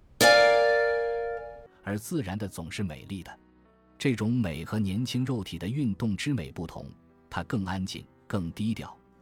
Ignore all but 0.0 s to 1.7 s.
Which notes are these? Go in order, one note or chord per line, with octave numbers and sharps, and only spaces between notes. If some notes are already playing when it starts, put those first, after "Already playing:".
A#4 D5 F5 G#5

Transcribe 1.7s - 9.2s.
而自然的总是美丽的。这种美和年轻肉体的运动之美不同，它更安静、更低调。